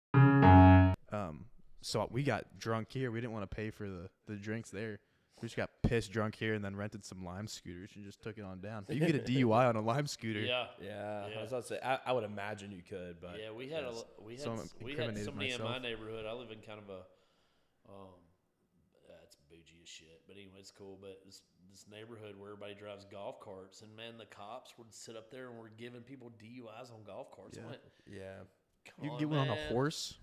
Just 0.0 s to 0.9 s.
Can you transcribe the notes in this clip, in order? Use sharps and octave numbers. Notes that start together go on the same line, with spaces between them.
C#3
F#2